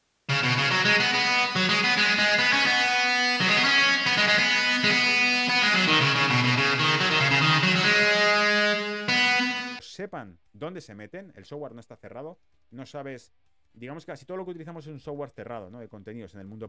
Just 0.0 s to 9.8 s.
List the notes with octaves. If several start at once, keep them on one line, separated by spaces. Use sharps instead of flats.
C#3
B2
C#3
F#3
G#3
B3
B3
F#3
G#3
B3
G#3
G#3
B3
C#4
B3
F#3
G#3
B3
C#4
B3
G#3
G#3
B3
G#3
B3
B3
G#3
F#3
D#3
C#3
C#3
B2
B2
C#3
D#3
F#3
D#3
C#3
C#3
D#3
F#3
F#3
G#3
B3